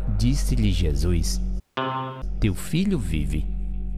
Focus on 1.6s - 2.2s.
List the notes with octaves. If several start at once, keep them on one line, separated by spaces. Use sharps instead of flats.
C3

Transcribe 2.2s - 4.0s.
teu filho vive.